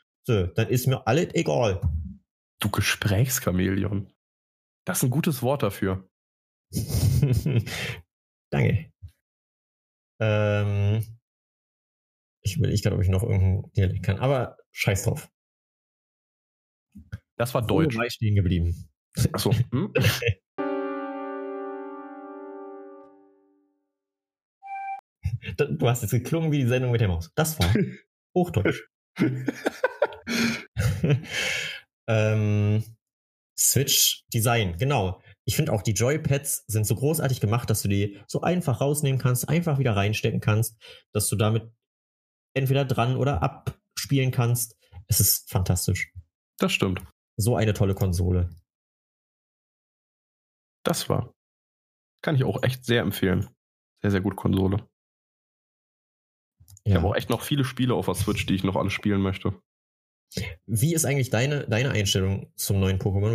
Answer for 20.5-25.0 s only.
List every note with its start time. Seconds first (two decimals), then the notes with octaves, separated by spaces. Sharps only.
20.58 C#4 D4 G4
24.64 G5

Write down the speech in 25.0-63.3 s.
du hast jetzt geklungen wie die Sendung mit der Maus. Das war Hochdeutsch. ähm, Switch Design, genau. Ich finde auch die Joypads sind so großartig gemacht, dass du die so einfach rausnehmen kannst, einfach wieder reinstecken kannst, dass du damit entweder dran oder abspielen kannst. Es ist fantastisch. Das stimmt. So eine tolle Konsole. Das war. Kann ich auch echt sehr empfehlen. Sehr, sehr gut Konsole. Ich habe auch echt noch viele Spiele auf der Switch, die ich noch alle spielen möchte. Wie ist eigentlich deine, deine Einstellung zum neuen Pokémon?